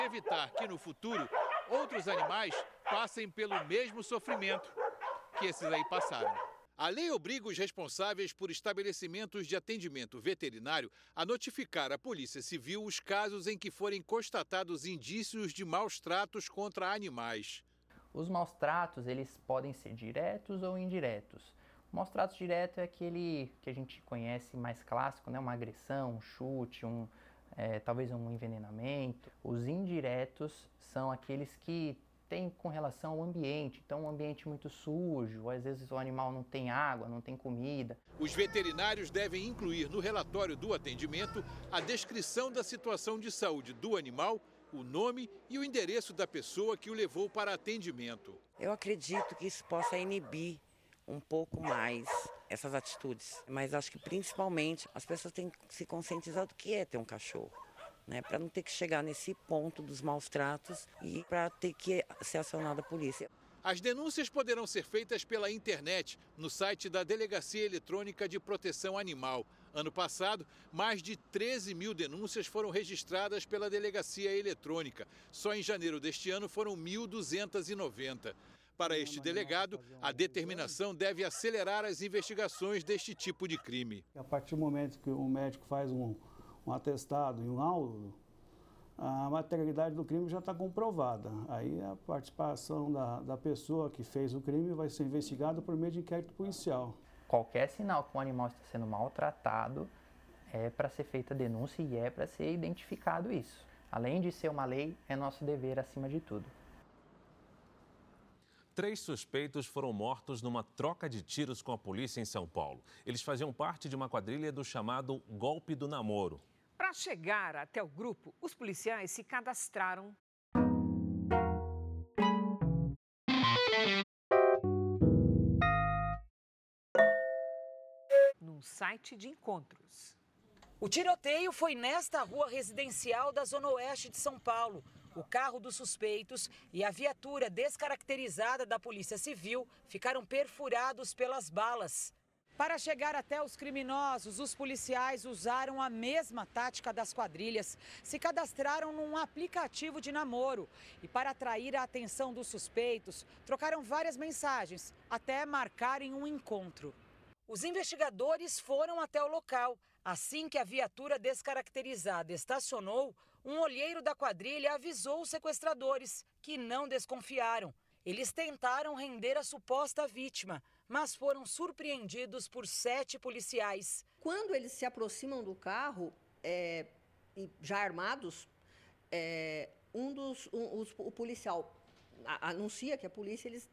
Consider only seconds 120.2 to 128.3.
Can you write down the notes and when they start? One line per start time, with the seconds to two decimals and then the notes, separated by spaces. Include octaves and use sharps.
120.55 F2 G#2 B3 D#4
121.31 E2 F#4 A#4 F5
122.18 G3 A3 G#4 G#5 B5
122.61 B1 C#3 E3
123.29 A#3 C4
123.42 A#2 C6
123.56 B4
123.68 A4 E5
123.85 G3
124.31 F#4 G4 C5 D#5 E5 G5
124.64 G2 F#4
125.01 B1 E2 G#2 D#3 E3
125.61 G#1 F5 D#6 A#6
126.95 C5 E5
128.11 C#5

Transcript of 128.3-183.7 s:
num site de encontros. O tiroteio foi nesta rua residencial da Zona Oeste de São Paulo. O carro dos suspeitos e a viatura descaracterizada da Polícia Civil ficaram perfurados pelas balas. Para chegar até os criminosos, os policiais usaram a mesma tática das quadrilhas. Se cadastraram num aplicativo de namoro e, para atrair a atenção dos suspeitos, trocaram várias mensagens até marcarem um encontro. Os investigadores foram até o local. Assim que a viatura descaracterizada estacionou, um olheiro da quadrilha avisou os sequestradores, que não desconfiaram. Eles tentaram render a suposta vítima, mas foram surpreendidos por sete policiais. Quando eles se aproximam do carro, é, já armados, é, um dos, um, os, o policial anuncia que a polícia, eles